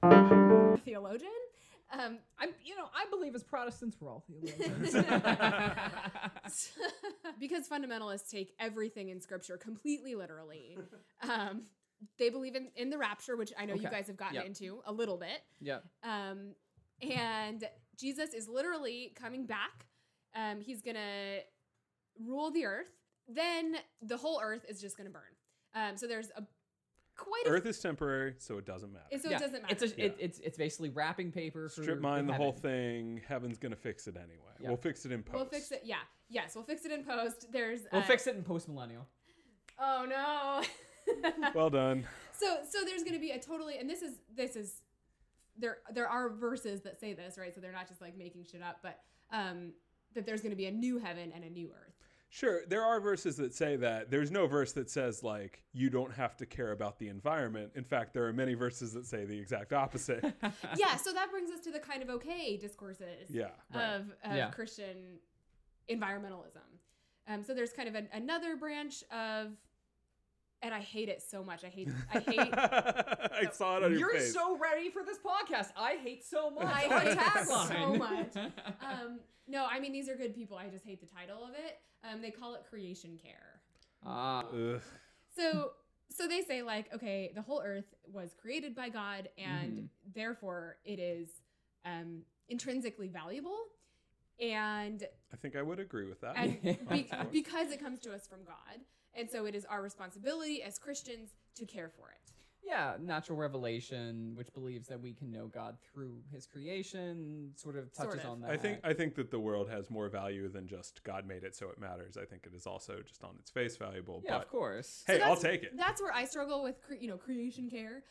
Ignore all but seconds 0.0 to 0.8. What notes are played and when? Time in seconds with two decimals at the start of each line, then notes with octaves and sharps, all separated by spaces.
0.03 F3
0.11 G3
0.31 G3
0.50 A3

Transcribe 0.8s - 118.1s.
a theologian. Um, I'm, you know, I believe as Protestants we're all theologians. because fundamentalists take everything in scripture completely literally. Um, they believe in, in the rapture, which I know you Okay. guys have gotten Yep. into a little bit. yeah. Um, and Jesus is literally coming back. Um, he's gonna rule the earth. Then the whole earth is just gonna burn. Um, so there's a quite a Earth is temporary, so it doesn't matter. so yeah. it doesn't matter. It's a, it, it's it's basically wrapping paper for Strip mine for the whole heaven. thing. Heaven's gonna fix it anyway. Yeah. We'll fix it in post. we'll fix it. Yeah. Yes, we'll fix it in post. There's We'll uh, fix it in post millennial. Oh no. Well done. so so there's going to be a totally and this is this is there there are verses that say this right so they're not just like making shit up but um that there's going to be a new heaven and a new earth Sure, there are verses that say that. There's no verse that says like you don't have to care about the environment. In fact, there are many verses that say the exact opposite. yeah so that brings us to the kind of okay discourses Yeah, of, of Yeah. christian environmentalism um, so there's kind of an, another branch of and I hate it so much. I hate I hate I saw it on your You're face. so ready for this podcast. I hate so much. I hate tagline. so much. Um, no, I mean these are good people. I just hate the title of it. Um, they call it creation care. Ah, Ugh. So so they say like, okay, the whole earth was created by God, and Mm-hmm. therefore it is um, intrinsically valuable, and I think I would agree with that. and be- because it comes to us from God, and so it is our responsibility as Christians to care for it. yeah, natural revelation, which believes that we can know God through His creation, sort of touches Sort of. on that. I think I think that the world has more value than just God made it so it matters. I think it is also just on its face valuable. yeah, but of course. hey, I'll That's- take it. That's where I struggle with, cre- you know, creation care.